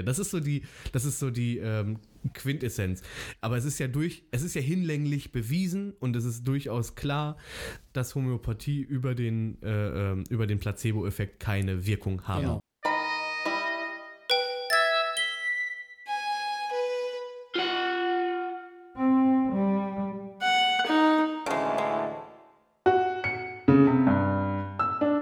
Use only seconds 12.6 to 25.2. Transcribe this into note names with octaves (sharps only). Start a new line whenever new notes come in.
D#3 D#5 B5
G3 E4
B4 G5
E5 G#6 A6
B6 G7
G#5
B4
F4 F#5
C4
G3
F#5
D#4
D2 A2 C#3 E3 G#3 A5
G#3
F#4
C#7
C#3
C3
G2
E6
D4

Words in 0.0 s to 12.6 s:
Das ist so die, das ist so die ähm, Quintessenz. Aber es ist ja durch, es ist ja hinlänglich bewiesen und es ist durchaus klar, dass Homöopathie über den, äh, ähm, über den Placebo-Effekt keine Wirkung haben Genau.